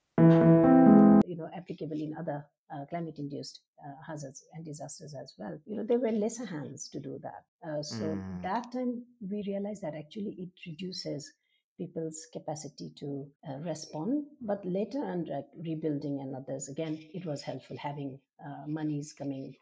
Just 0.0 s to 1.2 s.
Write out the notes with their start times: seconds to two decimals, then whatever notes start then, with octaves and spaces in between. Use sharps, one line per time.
0.18 E3
0.41 E3
0.64 C4
0.86 G#3